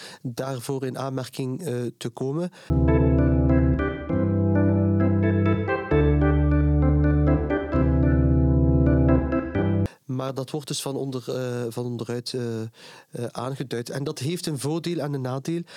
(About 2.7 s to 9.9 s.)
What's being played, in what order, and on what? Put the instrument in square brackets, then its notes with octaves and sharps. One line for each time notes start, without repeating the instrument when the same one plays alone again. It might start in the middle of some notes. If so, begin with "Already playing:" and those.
Already playing: [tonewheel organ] D2 C3 E3
E4 A4
D4
C4 E4
D4 G4
G2 E3 C4
D4
C4 E4
E4 A4
E4 A4
G4 C5
D2 D3 E4 A4
D4 G4
D4
C4
D4
C4 E4
D4 G4
D2 C3 E3 C4 E4
D4
D4
C4 E4
C4 E4
G2 D4 G4
E3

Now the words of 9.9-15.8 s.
Maar dat wordt dus van, onder, van onderuit aangeduid. En dat heeft een voordeel en een nadeel.